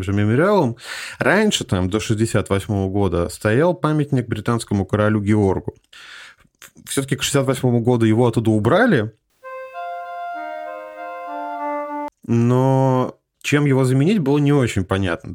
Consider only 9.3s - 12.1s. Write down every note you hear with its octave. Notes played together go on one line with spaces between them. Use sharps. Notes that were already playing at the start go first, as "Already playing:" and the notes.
C5
F5
F5
D#4
C5
F5
D4
D4
D4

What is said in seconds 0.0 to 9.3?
же мемориалом. Раньше, там, до 1968 года, стоял памятник британскому королю Георгу. Все-таки к 1968 году его оттуда убрали,